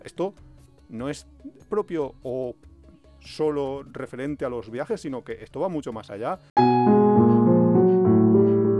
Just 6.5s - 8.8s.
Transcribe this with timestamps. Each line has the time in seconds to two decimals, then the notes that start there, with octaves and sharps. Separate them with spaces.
6.57 B2 G#5
6.86 G#3
7.16 A#2
7.46 F3
7.75 F#3
8.05 A2
8.34 G3
8.64 G3